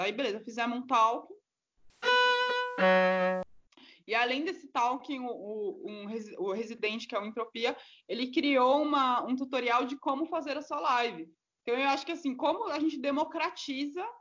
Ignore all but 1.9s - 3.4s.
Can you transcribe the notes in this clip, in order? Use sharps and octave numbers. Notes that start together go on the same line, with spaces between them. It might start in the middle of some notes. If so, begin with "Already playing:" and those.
B4
F#3